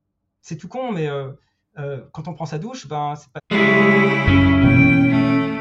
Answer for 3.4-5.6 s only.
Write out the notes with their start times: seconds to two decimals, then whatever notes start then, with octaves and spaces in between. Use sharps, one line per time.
3.51 C#3 G3 G#3 E4
4.27 F#2 C#4
4.63 B2 E3 A#3 G5
5.10 A3